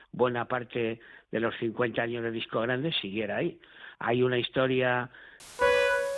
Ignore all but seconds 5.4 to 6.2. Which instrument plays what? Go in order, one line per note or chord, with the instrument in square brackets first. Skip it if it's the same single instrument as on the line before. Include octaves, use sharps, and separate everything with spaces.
[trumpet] B4 [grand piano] C#5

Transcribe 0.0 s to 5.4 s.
buena parte de los 50 años de Disco Grande, siguiera ahí. Hay una historia